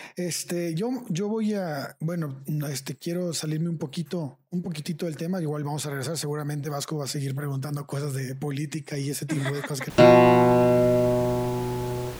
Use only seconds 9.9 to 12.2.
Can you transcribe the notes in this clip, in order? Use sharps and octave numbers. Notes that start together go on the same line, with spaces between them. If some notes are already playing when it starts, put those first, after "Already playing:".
B2 F3